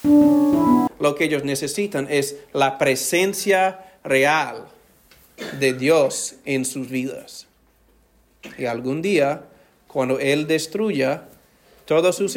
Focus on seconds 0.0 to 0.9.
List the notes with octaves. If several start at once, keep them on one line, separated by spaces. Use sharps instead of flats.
D4
C#4
E4
B3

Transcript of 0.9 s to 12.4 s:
Lo que ellos necesitan es la presencia real de Dios en sus vidas. Y algún día, cuando Él destruya todos sus